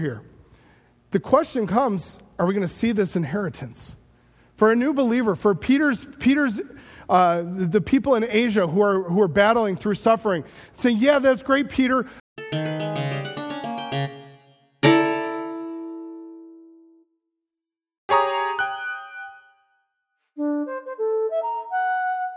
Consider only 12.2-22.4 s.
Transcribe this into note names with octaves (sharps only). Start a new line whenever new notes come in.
A4
D#3
B4
G#3
C#3
G3
F#5
D4
C#4
A#3
G5
C#3
E4 A4 D5 A#5
G4 G#4 C#5 A#5 D#6
G5 F#6
D4
C5
C5
A4
E5
A#5
F#5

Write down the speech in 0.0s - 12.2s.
here. The question comes are we going to see this inheritance? For a new believer, for Peter's, Peter's uh, the people in Asia who are, who are battling through suffering, saying, Yeah, that's great, Peter.